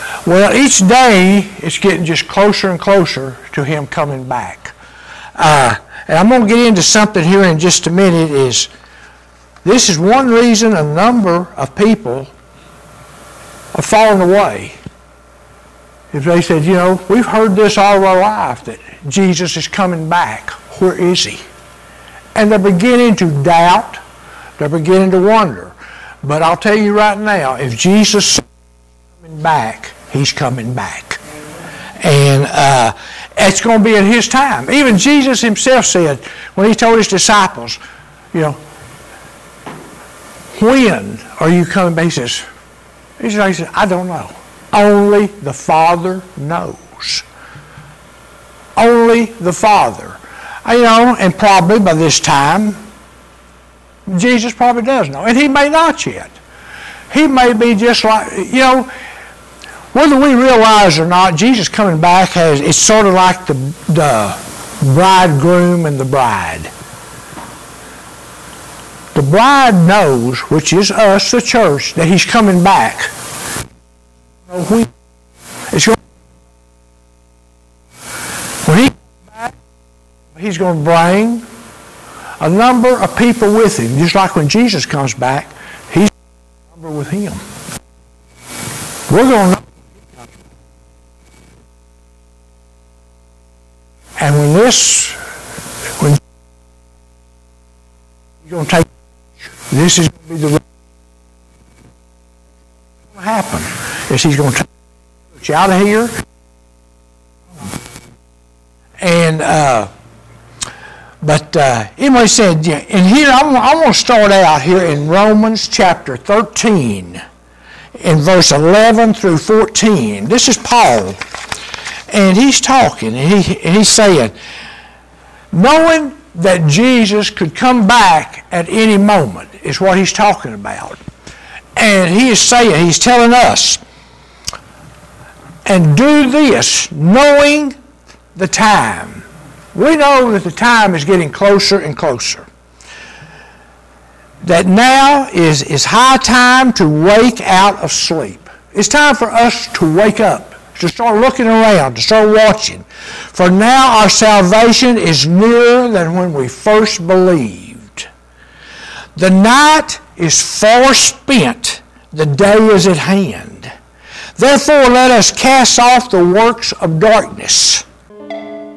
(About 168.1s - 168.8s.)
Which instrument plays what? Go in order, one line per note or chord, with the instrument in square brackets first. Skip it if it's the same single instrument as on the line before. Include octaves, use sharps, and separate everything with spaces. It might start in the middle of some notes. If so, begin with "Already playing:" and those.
Already playing: [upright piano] G#3
D4
[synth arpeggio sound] E5
[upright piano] G#3